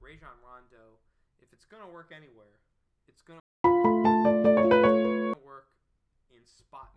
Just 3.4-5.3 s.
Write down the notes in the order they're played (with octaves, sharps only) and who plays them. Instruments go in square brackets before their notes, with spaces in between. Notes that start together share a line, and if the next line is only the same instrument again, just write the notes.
[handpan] F4 [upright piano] B5
[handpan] A3 [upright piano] B5
[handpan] A3 [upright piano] A5
[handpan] A3 [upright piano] D5
[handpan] A3 [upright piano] D5
[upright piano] C#5
[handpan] F4
[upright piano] B4
[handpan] A3 [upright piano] C#5
[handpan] B4